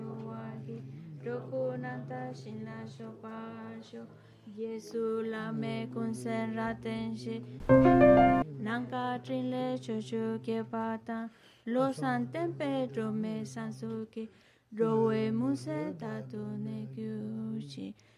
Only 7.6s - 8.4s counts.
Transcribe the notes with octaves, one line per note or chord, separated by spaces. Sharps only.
C3 C5
F4
G3 D5
F5